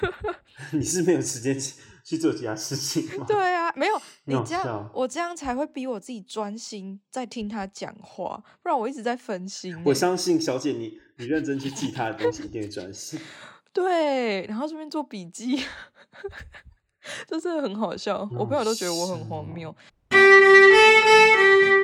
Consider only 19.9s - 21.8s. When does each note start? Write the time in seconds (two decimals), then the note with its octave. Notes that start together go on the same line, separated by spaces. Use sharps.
20.11 G4
20.42 G4
20.73 A4
21.05 A4
21.37 G4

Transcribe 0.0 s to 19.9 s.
你是没有时间去做其他事情吗？对啊，没有你这样，我这样才会逼我自己专心在听他讲话，不然我一直在分心。我相信小姐你，你你认真去记他的东西，一定会专心。对，然后顺便做笔记，这真的很好笑。我朋友都觉得我很荒谬，